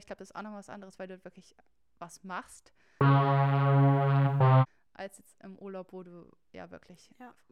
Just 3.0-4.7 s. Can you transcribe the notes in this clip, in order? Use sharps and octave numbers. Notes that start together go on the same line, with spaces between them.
C#3
C3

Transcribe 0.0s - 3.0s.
Ich glaube, das ist auch noch was anderes, weil du wirklich was machst,